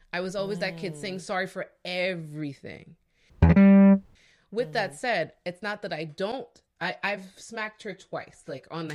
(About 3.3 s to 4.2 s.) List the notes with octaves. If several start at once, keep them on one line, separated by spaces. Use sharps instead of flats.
E2
F3
G3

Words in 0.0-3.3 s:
I was always mm. that kid saying sorry for everything.